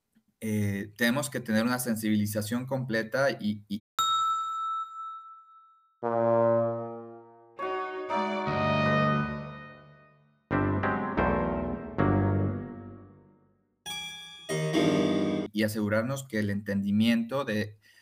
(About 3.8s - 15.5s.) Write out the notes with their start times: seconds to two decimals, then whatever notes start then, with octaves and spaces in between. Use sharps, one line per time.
3.99 E6
6.03 A#2
7.59 D#4 F#4 C#5
8.10 G#3 D#4 D5 E5 F#5
8.47 D2 G2 D#5
8.84 A4 B4 D5
10.51 G1 G3 C4 D4 E5
10.83 F#3 G#3 C4 G4
11.17 B1 E2 A3 A#4 C5
11.98 G1 F#3 A#3
13.86 G#5 D6
14.49 D#2 D#5
14.73 E2 G2 D#3 F3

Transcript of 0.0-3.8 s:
eh, tenemos que tener una sensibilización completa y,